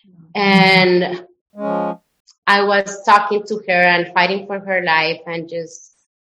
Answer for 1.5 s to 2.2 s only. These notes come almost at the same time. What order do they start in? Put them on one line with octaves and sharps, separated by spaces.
G#3 C#4 F3